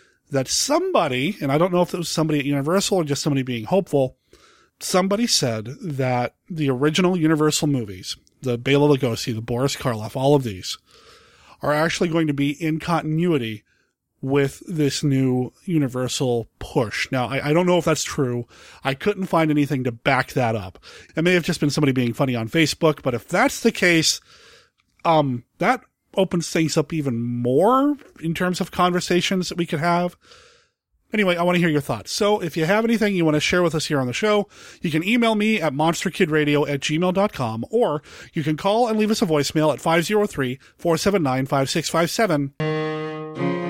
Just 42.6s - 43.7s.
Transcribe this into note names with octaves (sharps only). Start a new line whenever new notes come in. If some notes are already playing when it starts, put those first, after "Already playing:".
Already playing: D#3
C#3 F3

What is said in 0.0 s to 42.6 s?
that somebody, and I don't know if it was somebody at Universal or just somebody being hopeful, somebody said that the original Universal movies, the Bela Lugosi, the Boris Karloff, all of these, are actually going to be in continuity with this new universal push. Now, I, I, don't know if that's true. I couldn't find anything to back that up. It may have just been somebody being funny on Facebook, but if that's the case, um, that opens things up even more in terms of conversations that we could have. Anyway, I want to hear your thoughts. So if you have anything you want to share with us here on the show, you can email me at monsterkidradio at gmail.com or you can call and leave us a voicemail at 503 479 5657